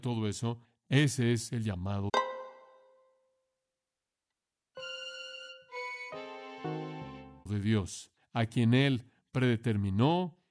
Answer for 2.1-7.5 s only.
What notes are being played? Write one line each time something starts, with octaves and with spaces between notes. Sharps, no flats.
C5 B5
C5 F6 F#6
B4 C#7
C4 G#4 A4 D#5
D#3 F#4
C#2